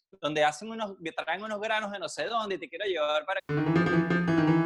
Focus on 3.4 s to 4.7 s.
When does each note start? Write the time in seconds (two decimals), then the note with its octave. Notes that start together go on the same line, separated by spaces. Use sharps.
3.49 D3
3.57 D#3
3.66 E3
3.76 F3
3.86 F3
3.93 E3
4.10 F3
4.28 E3
4.38 D#3
4.47 E3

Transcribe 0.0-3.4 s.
donde hacen unos, traen unos granos de no sé dónde y te quiero llevar para